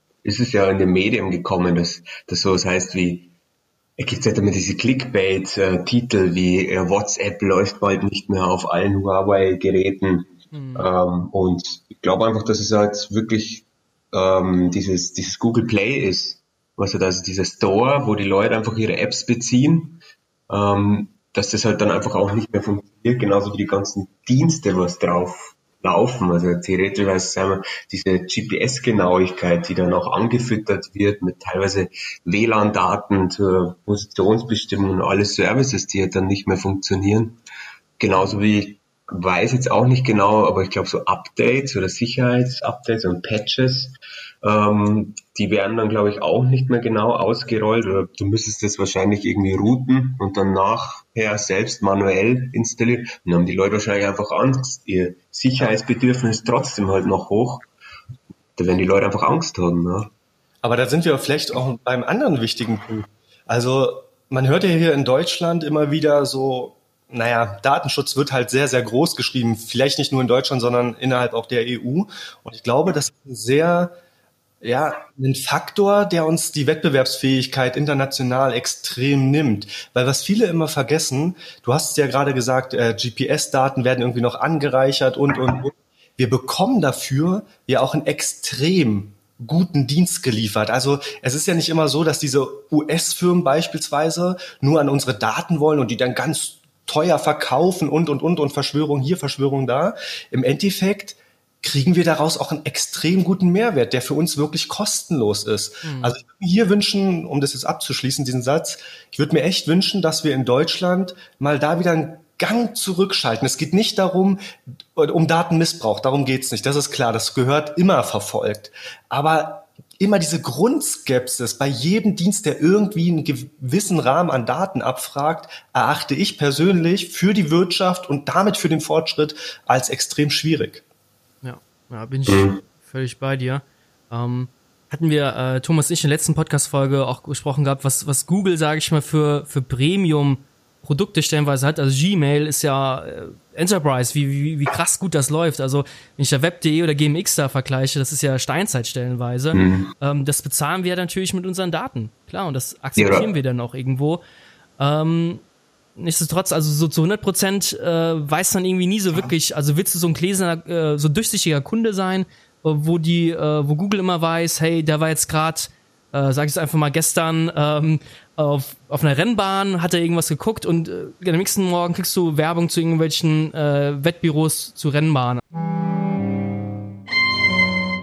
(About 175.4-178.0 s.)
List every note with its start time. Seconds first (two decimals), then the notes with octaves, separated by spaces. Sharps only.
175.53 C#3 E3 G3
176.18 G#2
177.07 E2 G2 B2 C6 C7
177.48 F#3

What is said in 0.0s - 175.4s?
ist es ja in den Medien gekommen, dass das so was heißt wie es gibt halt immer diese Clickbait-Titel wie äh, WhatsApp läuft bald nicht mehr auf allen Huawei-Geräten. Mhm. Ähm, und ich glaube einfach, dass es halt wirklich ähm, dieses, dieses Google Play ist. Was halt also dieser Store, wo die Leute einfach ihre Apps beziehen, ähm, dass das halt dann einfach auch nicht mehr funktioniert, genauso wie die ganzen Dienste, was drauf laufen. Also theoretisch heißt es einmal diese GPS-Genauigkeit, die dann auch angefüttert wird mit teilweise WLAN-Daten zur Positionsbestimmung und alle Services, die dann nicht mehr funktionieren. Genauso wie weiß jetzt auch nicht genau, aber ich glaube so Updates oder Sicherheitsupdates und Patches, ähm, die werden dann glaube ich auch nicht mehr genau ausgerollt oder du müsstest das wahrscheinlich irgendwie routen und dann nachher selbst manuell installieren. Dann haben die Leute wahrscheinlich einfach Angst. Ihr Sicherheitsbedürfnis trotzdem halt noch hoch. Da werden die Leute einfach Angst haben. Ja. Aber da sind wir vielleicht auch beim anderen wichtigen Punkt. Also man hört ja hier in Deutschland immer wieder so naja, Datenschutz wird halt sehr, sehr groß geschrieben. Vielleicht nicht nur in Deutschland, sondern innerhalb auch der EU. Und ich glaube, das ist ein sehr ja, ein Faktor, der uns die Wettbewerbsfähigkeit international extrem nimmt. Weil was viele immer vergessen, du hast es ja gerade gesagt, äh, GPS-Daten werden irgendwie noch angereichert und, und, und. Wir bekommen dafür ja auch einen extrem guten Dienst geliefert. Also es ist ja nicht immer so, dass diese US-Firmen beispielsweise nur an unsere Daten wollen und die dann ganz teuer verkaufen und, und, und, und Verschwörung hier, Verschwörung da. Im Endeffekt kriegen wir daraus auch einen extrem guten Mehrwert, der für uns wirklich kostenlos ist. Mhm. Also ich würde mir hier wünschen, um das jetzt abzuschließen, diesen Satz, ich würde mir echt wünschen, dass wir in Deutschland mal da wieder einen Gang zurückschalten. Es geht nicht darum, um Datenmissbrauch, darum geht's nicht. Das ist klar, das gehört immer verfolgt. Aber immer diese Grundskepsis bei jedem Dienst, der irgendwie einen gewissen Rahmen an Daten abfragt, erachte ich persönlich für die Wirtschaft und damit für den Fortschritt als extrem schwierig. Ja, bin ich mhm. völlig bei dir. Ähm, hatten wir, äh, Thomas ich in der letzten Podcast-Folge auch gesprochen gehabt, was, was Google, sage ich mal, für, für Premium Produkte stellenweise hat. Also Gmail ist ja äh, Enterprise, wie, wie, wie krass gut das läuft. Also wenn ich da Web.de oder GMX da vergleiche, das ist ja Steinzeit stellenweise. Mhm. Ähm, das bezahlen wir natürlich mit unseren Daten. Klar, und das akzeptieren ja. wir dann auch irgendwo. Ähm, nichtsdestotrotz, also so zu 100 Prozent äh, weiß man irgendwie nie so wirklich, also willst du so ein gläserner, äh, so durchsichtiger Kunde sein, äh, wo die, äh, wo Google immer weiß, hey, der war jetzt gerade, äh, sag ich es einfach mal gestern, ähm, auf, auf einer Rennbahn, hat er irgendwas geguckt und äh, am nächsten Morgen kriegst du Werbung zu irgendwelchen äh, Wettbüros zu Rennbahnen.